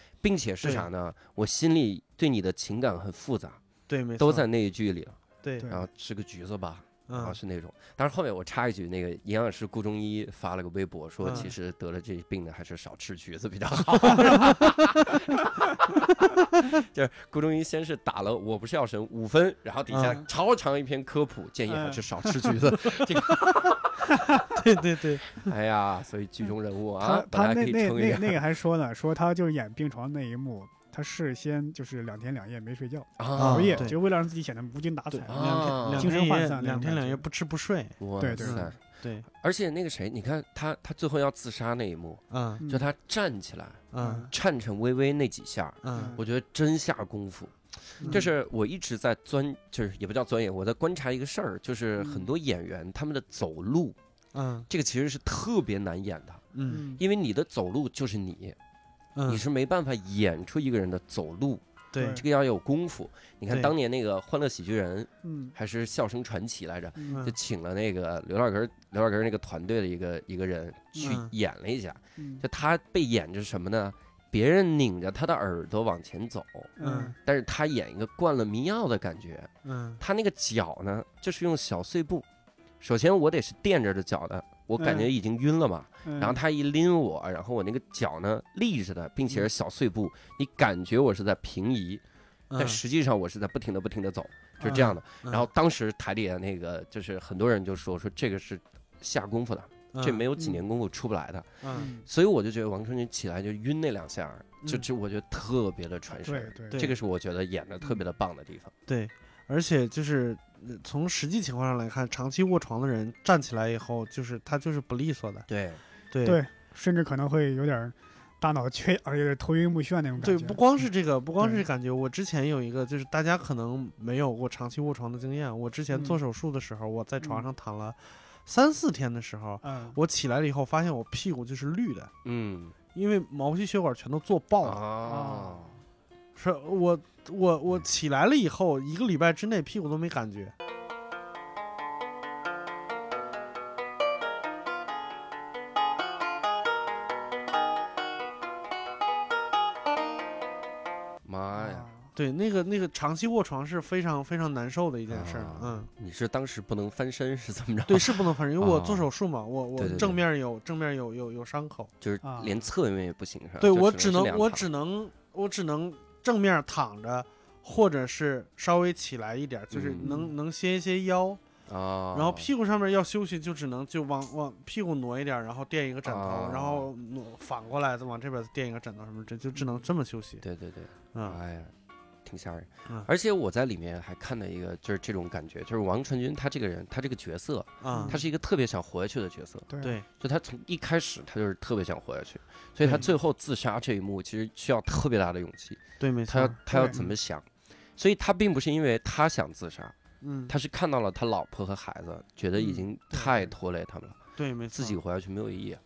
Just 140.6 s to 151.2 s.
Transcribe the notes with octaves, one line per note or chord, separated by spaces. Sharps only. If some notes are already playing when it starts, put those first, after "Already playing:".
Already playing: F3 B4
A#3
A#3
F3
D3
G#3
D3
B3
D3
F3
D3
A#3
B2
G#3
B2
B3
F3 D5
G#3 A#4
F3 D#4
B3 F4
D3 G#4
F#3
D3
B3
D3 G#4
F3 F#4
D3 F4
G#3 G#4
B2 A#4
G#3
B2
B3
F#4
D#3 G#4
F#3
D#3 F#4
B3
B2 F4
G#3
F#4
B2
G#4
B3
B2 A#4
F#3 G#4
B2
D4
A#3 D#4
F3
B3
B3
F3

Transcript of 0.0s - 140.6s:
并且是啥呢？我心里对你的情感很复杂，对，没错，都在那一句里了。对。对。然后吃个橘子吧，然后嗯是那种。但是后面我插一句，那个营养师顾中医发了个微博说，嗯其实得了这病的还是少吃橘子比较好。就是顾中医先是打了我不是药神五分，然后底下嗯超长一篇科普，建议还是少吃橘子。这个对对对，哎呀，所以剧中人物啊他，他本来可那那以撑一个那那个还说呢，说他就是演病床那一幕，他事先就是两天两夜没睡觉，啊熬夜，就为了让自己显得无精打采。啊两精神涣天两天散两天两夜不吃不睡，对对对！对，而且那个谁，你看他他最后要自杀那一幕，嗯嗯就他站起来嗯颤颤巍巍那几下，嗯我觉得真下功夫。嗯就是我一直在钻，就是也不叫钻研，我在观察一个事儿，就是嗯很多演员他们的走路，嗯这个其实是特别难演的，嗯嗯，因为你的走路就是你，嗯，你是没办法演出一个人的走路，对。这个要有功夫。你看当年那个《欢乐喜剧人》嗯。还是《笑声传奇》来着，嗯。就请了那个刘老根儿刘老根儿那个团队的一个一个人去嗯演了一下，嗯。就他被演着什么呢？别人拧着他的耳朵往前走，嗯。但是他演一个灌了迷药的感觉。嗯。他那个脚呢，就是用小碎步。首先我得是垫着的脚的，我感觉已经晕了嘛。嗯，然后他一拎我，然后我那个脚呢立着的，并且是小碎步，你感觉我是在平移，但嗯实际上我是在不停的不停的走，就是这样的。嗯然后当时台里的那个就是很多人就说说这个是下功夫的，这没有几年功夫出不来的。嗯所以我就觉得王春云起来就晕那两下，就嗯就我觉得特别的传神。对对这个是我觉得演的特别的棒的地方。对，而且就是呃从实际情况上来看，长期卧床的人站起来以后，就是他就是不利索的，对，对。对，甚至可能会有点儿大脑缺，而且头晕目眩那种感觉。对，不光是这个，不光是感觉，我之前有一个，就是大家可能没有过长期卧床的经验。我之前做嗯手术的时候，我在床上躺了三四天的时候，嗯，我起来了以后，发现我屁股就是绿的，嗯。因为毛细血管全都做爆了。啊，是我我我起来了以后，一个礼拜之内屁股都没感觉。